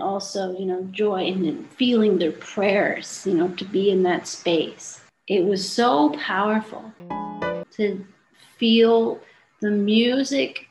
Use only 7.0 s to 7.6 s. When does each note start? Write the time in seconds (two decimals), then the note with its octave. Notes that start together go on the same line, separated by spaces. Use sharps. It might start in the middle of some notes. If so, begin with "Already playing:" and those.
Already playing: F3
7.10 G#3 D4 G#5 B5
7.41 F3 B4 D5